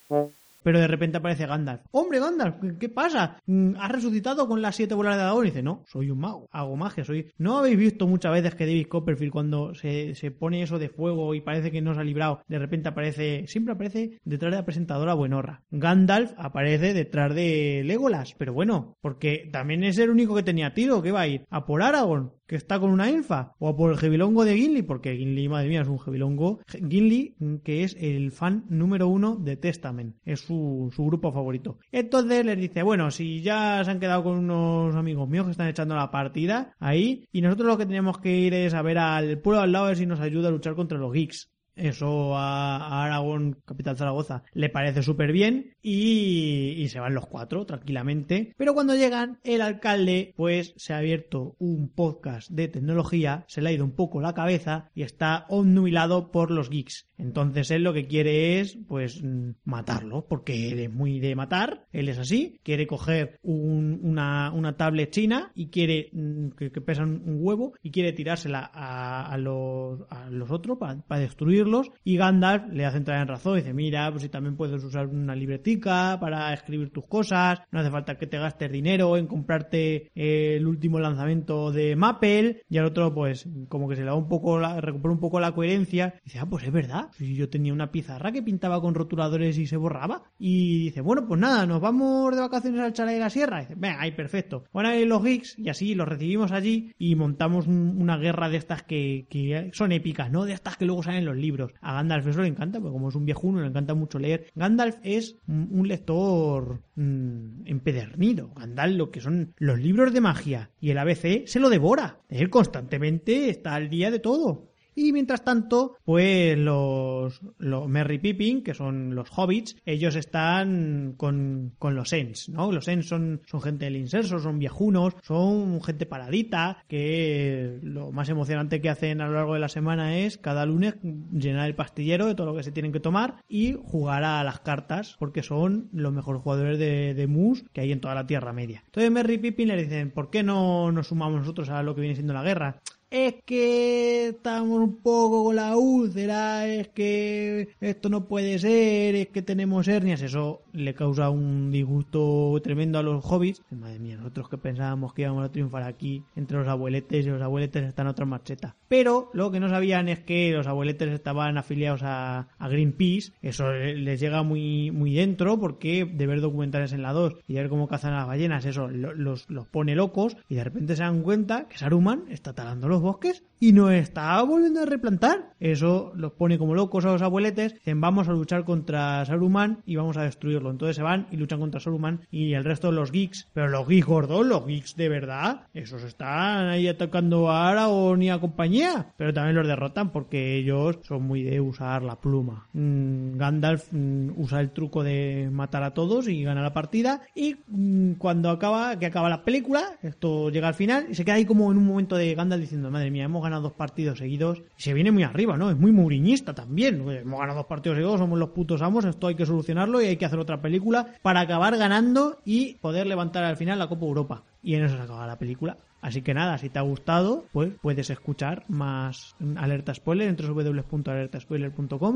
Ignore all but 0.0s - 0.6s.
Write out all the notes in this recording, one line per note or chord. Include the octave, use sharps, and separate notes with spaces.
D3